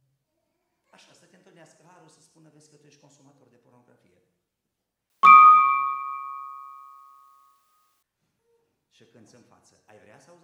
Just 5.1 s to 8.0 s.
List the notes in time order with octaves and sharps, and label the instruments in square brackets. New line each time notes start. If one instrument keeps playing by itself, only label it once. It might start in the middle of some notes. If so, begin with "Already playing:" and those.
[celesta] C#6 D#6 D7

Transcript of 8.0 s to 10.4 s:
Și când în față, ai vrea să auzi